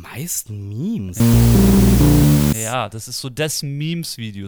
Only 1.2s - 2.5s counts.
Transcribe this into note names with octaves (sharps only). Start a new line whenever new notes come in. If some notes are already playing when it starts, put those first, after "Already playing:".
Already playing: A#2
A#1
G3
A#1
D3
D2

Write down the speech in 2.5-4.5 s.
Ja, das ist so das Memes-Video.